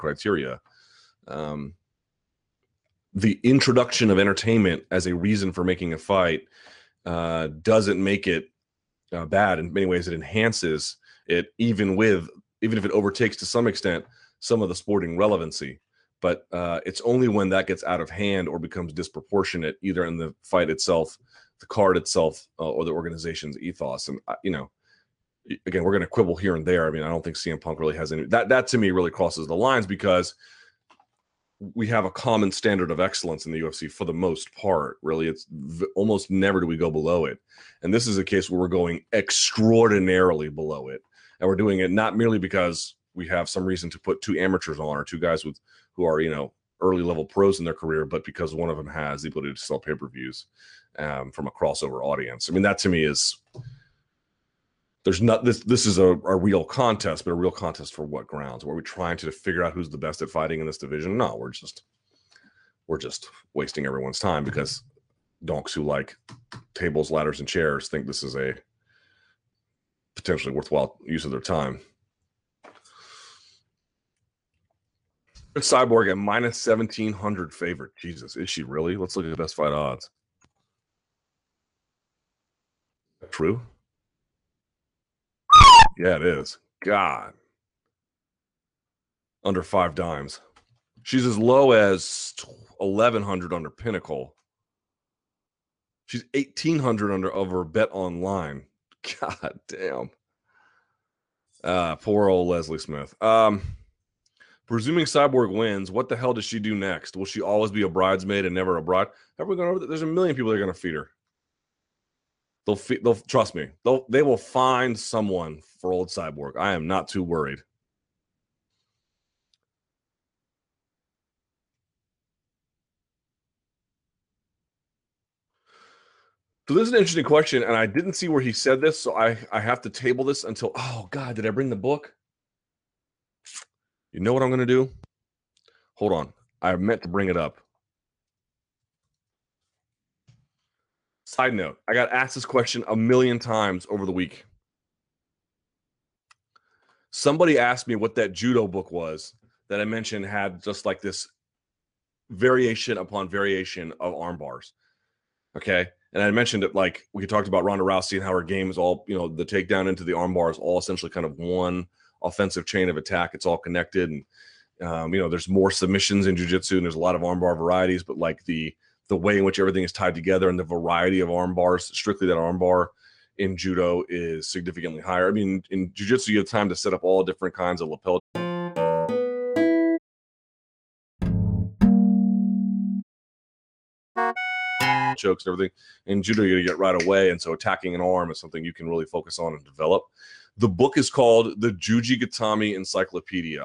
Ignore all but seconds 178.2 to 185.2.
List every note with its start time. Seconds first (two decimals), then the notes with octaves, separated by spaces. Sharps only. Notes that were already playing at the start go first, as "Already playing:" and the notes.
178.35 F3
178.76 E2
179.09 B3
179.56 E4
181.22 G#1 F2
181.81 G3 A#3
184.17 A#3 F#4
184.36 F#5
184.80 C3 G#5 B5 C6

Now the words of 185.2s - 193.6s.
chokes and everything. In judo, you get right away, and so attacking an arm is something you can really focus on and develop. The book is called the Juji Gatame Encyclopedia.